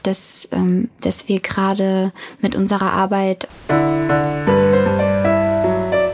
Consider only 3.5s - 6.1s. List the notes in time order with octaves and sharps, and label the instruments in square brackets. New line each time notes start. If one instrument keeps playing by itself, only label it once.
[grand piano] D3 [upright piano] E4
[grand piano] D3
[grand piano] G2 [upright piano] B4
[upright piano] C5
[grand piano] G2
[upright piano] D5
[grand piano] E4 [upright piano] E5
[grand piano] F#3
[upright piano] D5